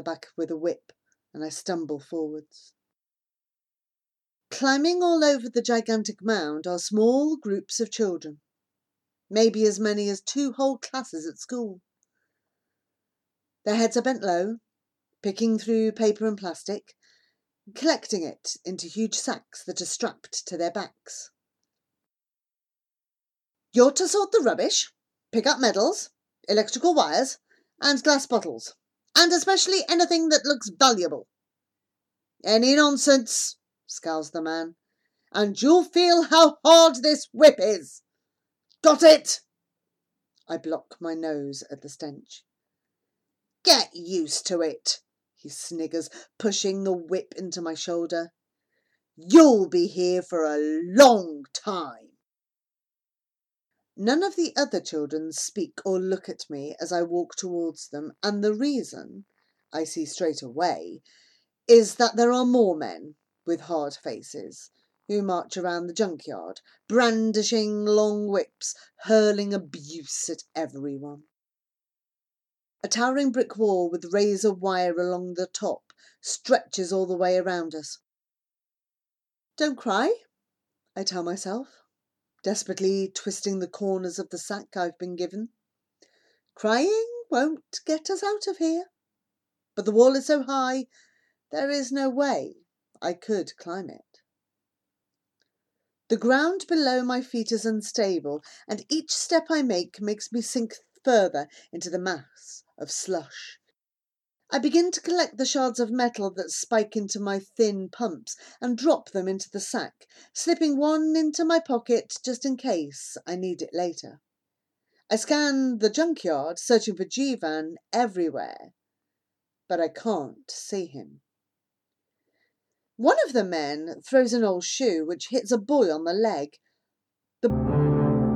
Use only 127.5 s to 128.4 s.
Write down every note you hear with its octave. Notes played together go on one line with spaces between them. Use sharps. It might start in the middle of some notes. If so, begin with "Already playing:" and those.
Already playing: D2 C3
D3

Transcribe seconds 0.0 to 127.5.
back with a whip, and I stumble forwards. Climbing all over the gigantic mound are small groups of children, maybe as many as two whole classes at school. Their heads are bent low, picking through paper and plastic, collecting it into huge sacks that are strapped to their backs. You're to sort the rubbish, pick up medals, electrical wires, and glass bottles, and especially anything that looks valuable. Any nonsense, scowls the man, and you'll feel how hard this whip is. Got it? I block my nose at the stench. Get used to it, he sniggers, pushing the whip into my shoulder. You'll be here for a long time. None of the other children speak or look at me as I walk towards them, and the reason, I see straight away, is that there are more men with hard faces, who march around the junkyard, brandishing long whips, hurling abuse at everyone. A towering brick wall with razor wire along the top stretches all the way around us. Don't cry, I tell myself, desperately twisting the corners of the sack I've been given. Crying won't get us out of here. But the wall is so high, there is no way I could climb it. The ground below my feet is unstable, and each step I make makes me sink further into the mass of slush. I begin to collect the shards of metal that spike into my thin pumps and drop them into the sack, slipping one into my pocket just in case I need it later. I scan the junkyard, searching for Jivan everywhere, but I can't see him. One of the men throws an old shoe which hits a boy on the leg. The